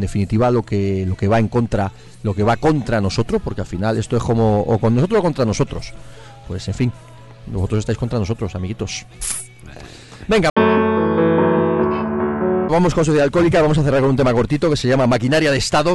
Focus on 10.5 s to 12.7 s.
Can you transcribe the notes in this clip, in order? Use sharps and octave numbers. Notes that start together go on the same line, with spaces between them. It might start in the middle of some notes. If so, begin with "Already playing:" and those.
F#2 A3
F#2
E3
E3
F#2
F#2
D2
D2
D2
F#3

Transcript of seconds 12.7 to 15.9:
vamos con Sociedad Alcohólica, vamos a cerrar con un tema cortito que se llama Maquinaria de Estado,